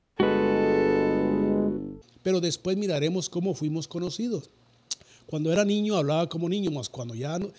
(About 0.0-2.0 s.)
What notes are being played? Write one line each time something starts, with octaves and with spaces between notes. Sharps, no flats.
G1 G#3 F#4 A4 B4